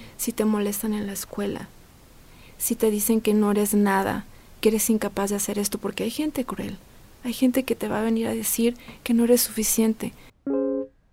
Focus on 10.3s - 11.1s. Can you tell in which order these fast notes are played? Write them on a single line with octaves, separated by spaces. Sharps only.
C#4 G#4 C5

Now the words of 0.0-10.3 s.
si te molestan en la escuela, si te dicen que no eres nada, que eres incapaz de hacer esto, porque hay gente cruel, hay gente que te va a venir a decir que no eres suficiente,